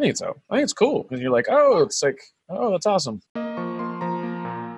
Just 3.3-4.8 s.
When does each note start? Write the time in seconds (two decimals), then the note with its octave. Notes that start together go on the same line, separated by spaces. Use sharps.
3.35 A#3 D#5
3.57 F3 C#6
3.79 A#3 C6
4.01 F3 A#5
4.23 A#3
4.45 A#2